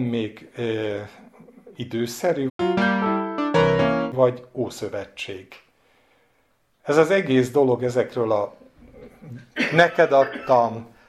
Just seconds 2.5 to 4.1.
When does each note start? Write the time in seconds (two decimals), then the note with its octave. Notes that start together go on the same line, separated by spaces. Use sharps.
2.59 F#3 F4
2.77 G3 A#3 G6
3.02 E4 A4
3.38 D4
3.54 C2 E3 A#4 B4 C#5
3.79 A#3 C#4